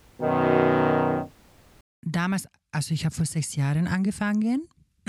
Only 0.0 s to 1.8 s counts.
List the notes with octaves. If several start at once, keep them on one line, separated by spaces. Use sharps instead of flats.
F#2 B2 D#3